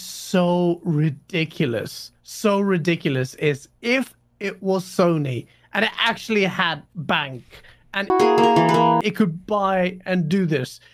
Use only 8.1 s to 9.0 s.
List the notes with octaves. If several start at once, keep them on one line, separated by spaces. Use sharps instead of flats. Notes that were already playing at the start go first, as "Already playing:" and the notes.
Already playing: E4 F#4
A#3 G#4
A#3
A#4
E3
B4
A#3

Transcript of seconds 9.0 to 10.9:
it could buy and do this